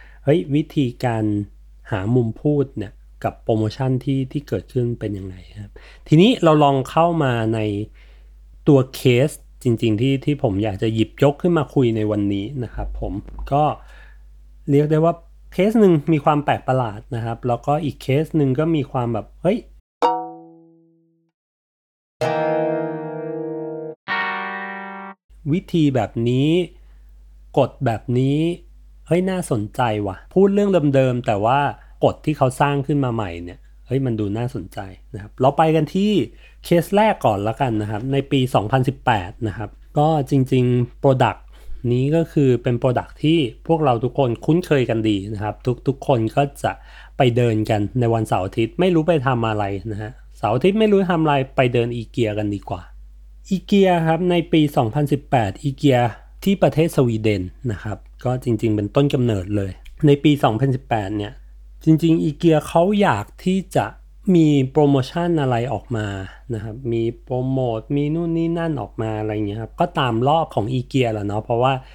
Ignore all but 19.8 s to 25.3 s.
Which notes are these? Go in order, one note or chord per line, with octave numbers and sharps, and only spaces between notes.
E3 F#5 A#5
D#3 E3 A#3
G3 F#4 A#4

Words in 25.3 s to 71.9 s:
วิธีแบบนี้กฎแบบนี้เฮ้ยน่าสนใจว่ะ พูดเรื่องเดิมๆแต่ว่ากฎที่เขาสร้างขึ้นมาใหม่เนี่ย เฮ้ยมันดูน่าสนใจนะครับ เราไปกันที่เคสแรกก่อนแล้วกันนะครับ ในปี 2018 นะครับ ก็จริงๆ Product นี้ก็คือเป็น Product ที่พวกเราทุกคนคุ้นเคยกันดีนะครับ ทุกทุกคนก็จะ ไปเดินกันในวันเสาร์อาทิตย์ไม่รู้ไปทำอะไรนะฮะเสาร์อาทิตย์ไม่รู้ทำอะไรไปเดินอีเกียกันดีกว่าอีเกียครับในปี 2018อีเกีย ที่ประเทศสวีเดนนะครับ ก็จริงๆ เป็นต้นกำเนิดเลยในปี 2018 เนี่ย จริงๆอีเกียเขาอยากที่จะมีโปรโมชั่นอะไรออกมานะครับ มีโปรโมท มีนู่นนี่นั่นออกมาอะไรเงี้ยครับ ก็ตามรอบของอีเกียแหละเนาะ เพราะว่า